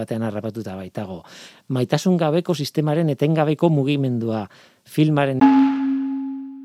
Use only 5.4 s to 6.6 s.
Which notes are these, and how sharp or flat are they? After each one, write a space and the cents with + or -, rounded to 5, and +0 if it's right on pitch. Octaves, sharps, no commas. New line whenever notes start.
C#4 -45